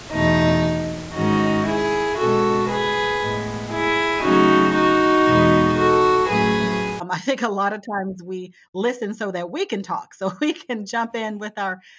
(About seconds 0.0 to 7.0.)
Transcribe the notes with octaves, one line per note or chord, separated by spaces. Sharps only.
E2 B2 A3 D#4
G#2 D#3 G#3 C#4 D#4 F#4
E4 G#4
B2 G#3 C#4 F#4 A4
G#4 B4
A2 G#3 B3
E4 G#4
C#3 F#3 A3 C#4 D#4 F#4
D#4 F#4
E2 B2 G#3 B3
F#4 A4
A2 F#3 A3 C#4 G#4 B4